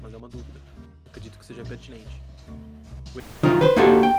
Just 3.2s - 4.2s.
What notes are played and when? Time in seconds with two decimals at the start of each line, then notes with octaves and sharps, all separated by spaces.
3.43 D#3 F#3 D#4 F4
3.61 B4 C5
3.76 A#3 D#4 F#4 G4 A4
4.03 G5